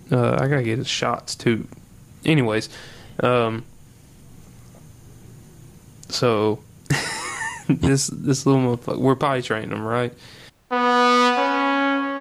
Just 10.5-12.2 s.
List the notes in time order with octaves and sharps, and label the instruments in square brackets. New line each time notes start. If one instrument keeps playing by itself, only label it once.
[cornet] B3
C#4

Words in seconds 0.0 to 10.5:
Uh, I gotta get his shots too. Anyways, um, so this this little motherfucker, we're potty training him, right?